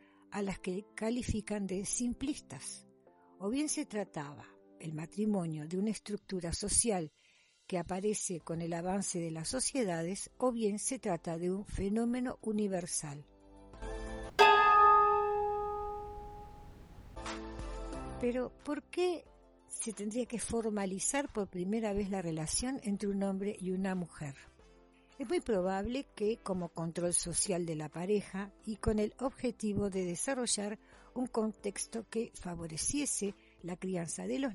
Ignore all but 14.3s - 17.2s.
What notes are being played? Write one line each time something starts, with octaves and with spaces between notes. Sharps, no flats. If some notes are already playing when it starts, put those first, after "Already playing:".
G#4 A5 D#6